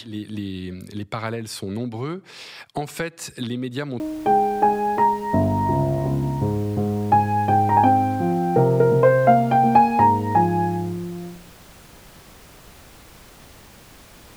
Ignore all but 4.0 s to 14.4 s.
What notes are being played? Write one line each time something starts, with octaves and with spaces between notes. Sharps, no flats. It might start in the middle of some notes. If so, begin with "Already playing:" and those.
Already playing: D#4
G#3 G5
G#3 G#5
G#3 A#5
G1
C#2
C#2
G#2
G#2
G#2 G#5
G#2 G5
A#5
G#5
C4 G5
F3
C3 A#4
A#4
C3
C5
A#3 F5
G5
A#3
G#5
G#2 A#5
F3 G#5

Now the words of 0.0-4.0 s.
Les, les, les, parallèles sont nombreux. En fait, les médias m'ont